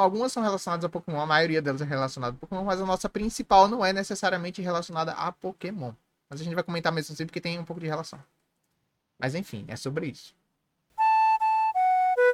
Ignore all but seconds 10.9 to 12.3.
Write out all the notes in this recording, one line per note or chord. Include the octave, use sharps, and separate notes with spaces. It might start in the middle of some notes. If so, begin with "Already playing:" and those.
A5
A5
F#5
B4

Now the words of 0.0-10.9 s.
Algumas são relacionadas a Pokémon, a maioria delas é relacionada a Pokémon, mas a nossa principal não é necessariamente relacionada a Pokémon. Mas a gente vai comentar mesmo assim porque tem um pouco de relação. Mas enfim, é sobre isso.